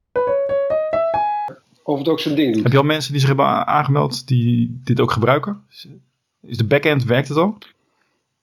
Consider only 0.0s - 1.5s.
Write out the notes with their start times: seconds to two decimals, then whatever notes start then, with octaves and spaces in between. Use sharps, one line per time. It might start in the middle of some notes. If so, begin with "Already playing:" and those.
0.16 B4
0.27 C#5
0.49 C#5
0.70 D#5
0.93 E5
1.14 G#5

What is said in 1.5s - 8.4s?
of het ook zijn ding doet. Heb je al mensen die zich hebben aangemeld die dit ook gebruiken? Is de backend, werkt het al?